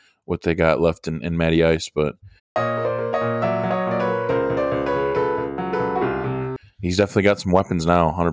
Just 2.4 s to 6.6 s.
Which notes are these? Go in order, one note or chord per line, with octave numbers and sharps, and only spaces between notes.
A#2 C#5 D#5
A#3
C5 D5
A#3
C#5 D#5
A#2
F#3 D5 E5
F#3
C#5 D#5
A#2 D5
B4 C#5
A#3
C#2 A#4 C5
C#2
C5 D5
C#2
B4 C#5
C#3
C#2 A4 B4
C#2
F#3
A4 B4
C#2
F#4
C2 F4 G4
C3